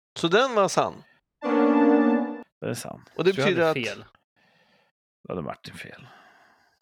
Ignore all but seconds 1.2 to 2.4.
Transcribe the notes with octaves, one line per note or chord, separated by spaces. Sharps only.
A#3 B3 C#4 D4 A5